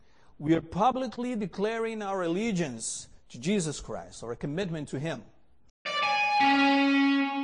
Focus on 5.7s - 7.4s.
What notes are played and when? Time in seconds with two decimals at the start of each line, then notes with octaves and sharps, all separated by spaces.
5.86 D5
6.03 G#5
6.40 C#4